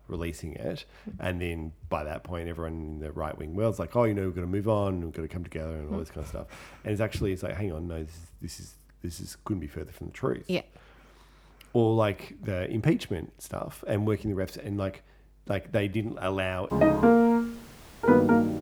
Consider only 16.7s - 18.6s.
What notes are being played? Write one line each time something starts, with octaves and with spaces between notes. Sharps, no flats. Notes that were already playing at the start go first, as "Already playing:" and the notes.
Already playing: D2 C#3 F3 G#3
D#4 D#5
A#3 A#4
A#4
G2 D#3 F#3 A#3 B3 B4
A#3 A#4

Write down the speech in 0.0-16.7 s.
releasing it, mm. and then by that point, everyone in the right wing world's like, oh, you know, we've got to move on, we've got to come together, and all this kind of stuff. And it's actually, it's like, hang on, no, this is this is this is couldn't be further from the truth yeah. or like the impeachment stuff and working the refs and like like they didn't allow